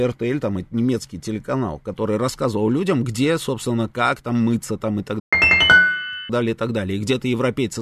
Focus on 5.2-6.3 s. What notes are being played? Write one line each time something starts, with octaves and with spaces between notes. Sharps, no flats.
C7
E7
C7
F#7
F#6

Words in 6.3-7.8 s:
далее, и так далее. И где-то европейцы